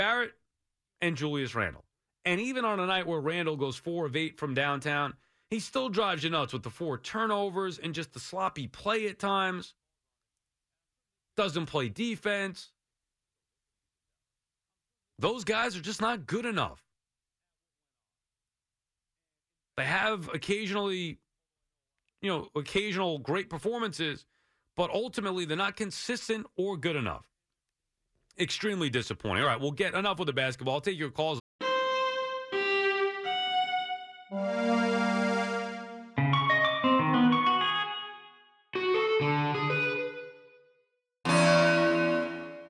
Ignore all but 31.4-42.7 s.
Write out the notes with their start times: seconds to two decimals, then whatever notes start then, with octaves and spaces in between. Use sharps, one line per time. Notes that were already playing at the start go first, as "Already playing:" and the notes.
31.61 C5
32.52 G4
33.25 F#5
34.31 G3 A#3 F5
36.18 C#3
36.33 C#6
36.50 D#5
36.65 D6
36.84 C4
36.99 D#3
37.14 B3
37.32 C#6
37.46 F#4
37.61 G#4
38.75 F#4
38.94 A4
39.21 D3
39.55 G#4
39.70 B4
41.25 E2 C#4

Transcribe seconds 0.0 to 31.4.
Barrett and Julius Randle. And even on a night where Randle goes four of eight from downtown, he still drives you nuts with the four turnovers and just the sloppy play at times. Doesn't play defense. Those guys are just not good enough. They have occasionally, you know, occasional great performances, but ultimately they're not consistent or good enough. Extremely disappointing. All right, we'll get enough with the basketball. I'll take your calls